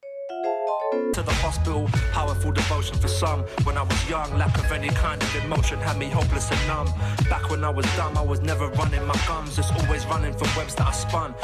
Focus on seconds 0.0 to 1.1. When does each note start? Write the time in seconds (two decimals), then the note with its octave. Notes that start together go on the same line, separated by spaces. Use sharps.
0.03 C#5
0.29 F4 E5 F#5
0.43 G#4 C5 E5 F5 A5
0.67 D#5 G5 A5 C6
0.80 A4 C#5
0.92 B3 C#4 F4 A4 C5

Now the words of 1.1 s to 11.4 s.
to the hospital. Powerful devotion for some. When I was young, lack of any kind of emotion had me hopeless and numb. Back when I was dumb, I was never running my gums, just always running from webs that I spun.